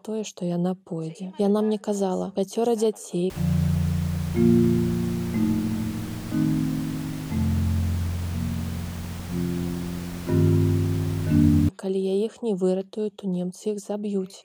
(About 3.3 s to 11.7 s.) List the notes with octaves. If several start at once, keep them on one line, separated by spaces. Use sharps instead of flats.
F2 D3 F3
A#2 F3 A#3 F4
A2 A3 D#4
D#3 A3 C4 D#4
F2 C3 F3 A3
C3 F3 A#3
C3 F3 C4 F4
G2 D#3 A3 C4 F4
F2 D#3 G3 A#3 D4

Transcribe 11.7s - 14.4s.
калі я іх не выратую, то немцы іх заб'юць.